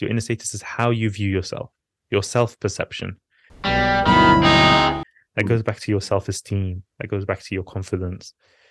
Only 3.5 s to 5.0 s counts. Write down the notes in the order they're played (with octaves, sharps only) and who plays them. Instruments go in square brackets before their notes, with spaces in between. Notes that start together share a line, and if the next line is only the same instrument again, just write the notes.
[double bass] B1 [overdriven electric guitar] G3
[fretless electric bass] G1 B2 F#3 [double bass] D2 E4 [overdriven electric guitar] D#3 [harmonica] B5
[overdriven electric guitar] C4 G#4 [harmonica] D#4